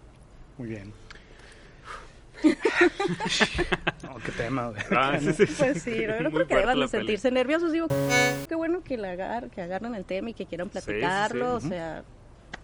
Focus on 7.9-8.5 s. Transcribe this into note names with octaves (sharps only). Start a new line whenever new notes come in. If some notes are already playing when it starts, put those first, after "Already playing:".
Already playing: C#3
B3